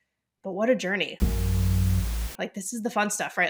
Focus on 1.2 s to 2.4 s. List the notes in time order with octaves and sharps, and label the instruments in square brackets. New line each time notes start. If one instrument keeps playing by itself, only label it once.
[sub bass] A1 [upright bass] F#2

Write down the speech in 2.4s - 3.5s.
Like, this is the fun stuff, right?